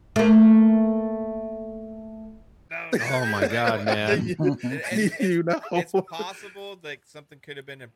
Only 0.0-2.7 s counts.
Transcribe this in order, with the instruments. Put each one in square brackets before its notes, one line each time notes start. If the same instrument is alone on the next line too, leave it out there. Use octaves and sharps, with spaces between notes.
[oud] A3 A#3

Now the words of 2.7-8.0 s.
No. oh my god man It- you know, it's possible like something could have been in